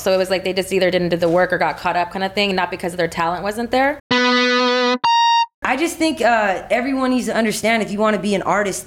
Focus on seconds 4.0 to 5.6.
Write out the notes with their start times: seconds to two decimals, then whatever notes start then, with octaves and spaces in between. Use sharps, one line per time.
4.11 B3
5.05 A#5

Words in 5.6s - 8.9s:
I just think uh, everyone needs to understand if you want to be an artist,